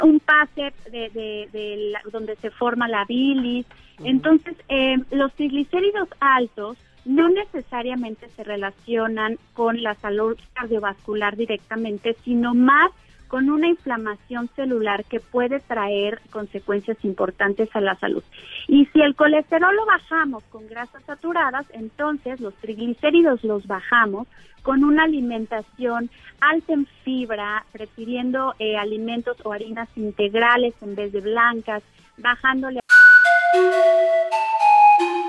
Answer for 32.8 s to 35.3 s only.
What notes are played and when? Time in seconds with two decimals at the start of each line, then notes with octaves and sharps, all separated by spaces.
32.90 F#6
33.24 F5
33.53 F#4
33.71 E5
34.31 A5
34.59 G#5
34.99 F4